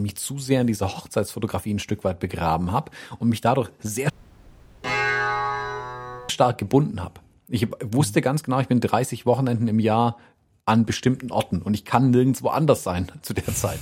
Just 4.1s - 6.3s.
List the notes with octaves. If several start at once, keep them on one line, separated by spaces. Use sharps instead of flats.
B2 G#4